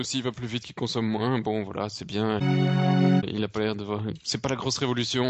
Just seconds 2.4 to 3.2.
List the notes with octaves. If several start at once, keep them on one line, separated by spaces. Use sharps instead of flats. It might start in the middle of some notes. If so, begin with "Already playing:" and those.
Already playing: C#3 F#3 F#5
F#5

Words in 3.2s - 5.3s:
Il a pas l'air de voir... C'est pas la grosse révolution.